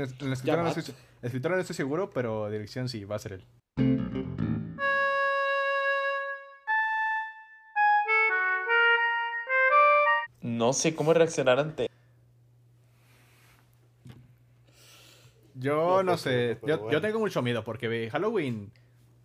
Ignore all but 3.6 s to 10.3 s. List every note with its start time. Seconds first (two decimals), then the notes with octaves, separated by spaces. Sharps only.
3.77 C2 C3 A3 C4
3.98 B1
4.12 C2 C3
4.23 F1
4.39 A1 D#2
4.80 C#5
6.68 A5
7.76 G#5
8.07 A4
8.30 F#4
8.68 A#4
8.97 A#5
9.49 C5
9.71 D5
10.06 A#5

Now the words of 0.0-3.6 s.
la estoy, no estoy seguro, pero dirección sí, va a ser él.